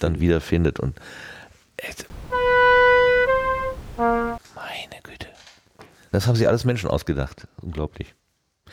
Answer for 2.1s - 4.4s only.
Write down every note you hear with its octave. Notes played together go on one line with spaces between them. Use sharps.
B4
C5
A#3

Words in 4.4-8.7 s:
meine Güte. Das haben sie alles Menschen ausgedacht. Unglaublich.